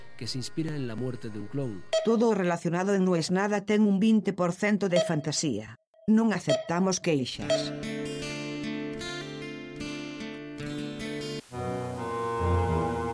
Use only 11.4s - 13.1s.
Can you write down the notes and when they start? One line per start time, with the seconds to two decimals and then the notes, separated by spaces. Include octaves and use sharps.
11.52 F#2 B2
11.95 A#2
12.38 F2
12.66 E2